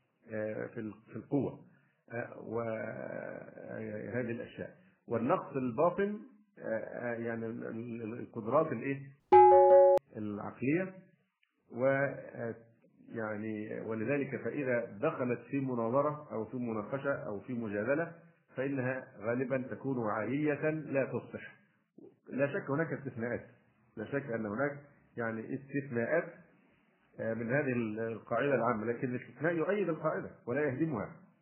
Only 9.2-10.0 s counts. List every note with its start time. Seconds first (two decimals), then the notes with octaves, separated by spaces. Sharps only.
9.32 F#4 G#5
9.51 C#5
9.70 C#5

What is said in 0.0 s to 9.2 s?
آه، في القوة. آه، وهذه الأشياء. والنقص الباطن آه، يعني القدرات الإيه؟